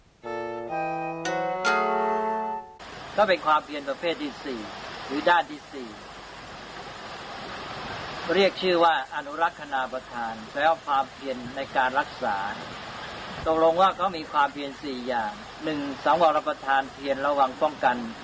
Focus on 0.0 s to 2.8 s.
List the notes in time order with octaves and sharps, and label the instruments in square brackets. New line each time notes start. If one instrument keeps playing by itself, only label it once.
[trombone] A#2 [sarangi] A4
[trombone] E3 [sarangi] D#5 [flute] G5
[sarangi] F#3 [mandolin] F#4 [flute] C5
[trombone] A3 [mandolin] F#4 G#4 F6 [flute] A5